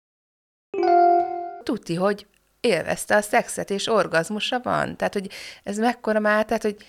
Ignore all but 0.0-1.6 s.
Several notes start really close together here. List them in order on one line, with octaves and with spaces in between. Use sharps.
G4 F4 F#5 F5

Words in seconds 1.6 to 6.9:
tudti, hogy élvezte a szexet, és orgazmusa van. Tehát, hogy ez mekkora már, tehát, hogy